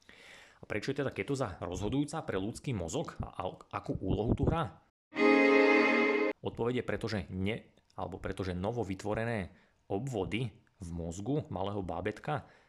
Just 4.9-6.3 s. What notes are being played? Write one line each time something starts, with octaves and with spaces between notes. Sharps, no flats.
A#3 C#4 D#4 G#4 A4 C5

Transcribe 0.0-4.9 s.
A prečo je teda ketóza rozhodujúca pre ľudský mozog a akú úlohu tu hrá?